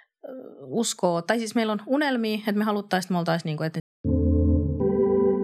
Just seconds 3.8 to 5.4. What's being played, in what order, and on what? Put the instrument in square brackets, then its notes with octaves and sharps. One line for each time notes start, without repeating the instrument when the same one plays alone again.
[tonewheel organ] E2 A2 D3 A3 C4
G3 A3 B3 G4 B4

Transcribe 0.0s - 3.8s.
uskoo, tai siis meillä on unelmia, että me haluttaisiin, että me oltaisiin, niin kuin, että